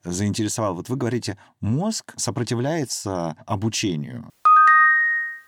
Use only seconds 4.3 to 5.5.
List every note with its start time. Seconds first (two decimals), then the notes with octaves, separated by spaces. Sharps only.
4.45 D#6
4.56 G6
4.68 A#6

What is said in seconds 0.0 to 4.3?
Заинтересовал. Вот вы говорите, мозг сопротивляется обучению.